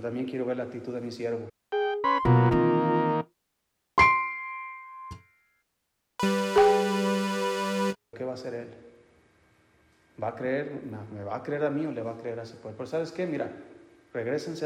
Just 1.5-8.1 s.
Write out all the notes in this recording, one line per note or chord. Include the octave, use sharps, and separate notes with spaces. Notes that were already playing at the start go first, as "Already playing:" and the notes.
G#4 G5
C#4 B4 B5 C6
B2 F#3 A#3 B3 F4
D#3 E3 A#3 C4
C6 C7 D7
G3 B4
G#4 G5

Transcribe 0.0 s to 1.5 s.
también quiero ver la actitud de mi siervo.